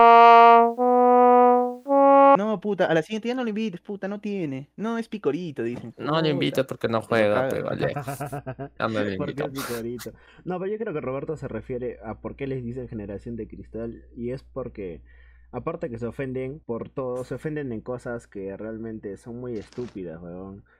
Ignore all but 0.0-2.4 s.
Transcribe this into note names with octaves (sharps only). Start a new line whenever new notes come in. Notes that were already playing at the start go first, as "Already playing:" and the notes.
Already playing: A#3
B3
C#4